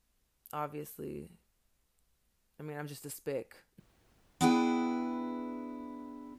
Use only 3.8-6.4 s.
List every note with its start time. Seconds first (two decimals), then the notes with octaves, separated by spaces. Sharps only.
4.41 B3 D4 E4 G#4 B4 G5